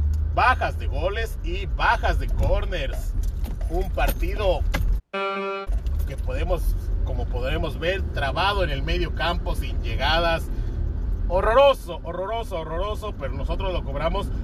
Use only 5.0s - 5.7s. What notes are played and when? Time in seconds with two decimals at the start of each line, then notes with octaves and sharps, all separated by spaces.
5.14 G3
5.36 G3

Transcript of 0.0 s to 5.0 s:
bajas de goles y bajas de corners. Un partido